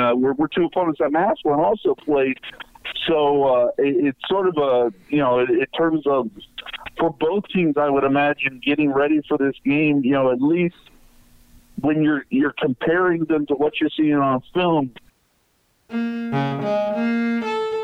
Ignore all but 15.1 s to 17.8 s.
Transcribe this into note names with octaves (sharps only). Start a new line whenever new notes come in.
A#3
C#3
G#3
A#3
A4